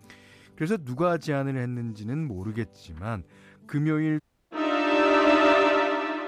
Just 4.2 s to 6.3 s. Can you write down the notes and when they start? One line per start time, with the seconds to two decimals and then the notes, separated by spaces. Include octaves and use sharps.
4.54 D4 D#4 F4 G4 D5 E5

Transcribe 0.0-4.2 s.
그래서 누가 제안을 했는지는 모르겠지만 금요일